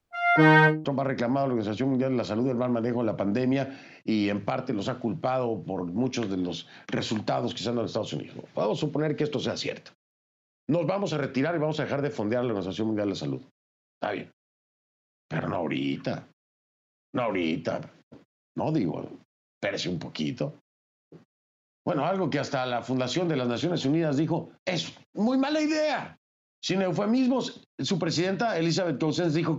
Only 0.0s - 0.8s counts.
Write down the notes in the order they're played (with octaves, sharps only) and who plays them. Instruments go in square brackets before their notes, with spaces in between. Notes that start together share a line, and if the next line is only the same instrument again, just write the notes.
[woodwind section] F5
[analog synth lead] D#3 [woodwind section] D#4